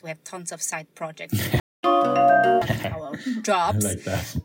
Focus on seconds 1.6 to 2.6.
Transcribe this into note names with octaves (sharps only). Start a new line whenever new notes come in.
D4 F4 C#5 C#6 D#6
C2 B3
F5
C2 E5 G6
A#3 F#4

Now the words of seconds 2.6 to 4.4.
our jobs. I like that.